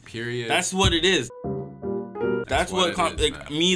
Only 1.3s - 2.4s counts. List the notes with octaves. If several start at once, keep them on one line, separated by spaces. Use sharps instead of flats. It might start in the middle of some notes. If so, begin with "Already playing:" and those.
Already playing: B4
C#2 C#3 G3
A#2 G3
G#4
B2 G3 A#4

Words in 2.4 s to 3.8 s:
That's, That's what, what com- it is, like me.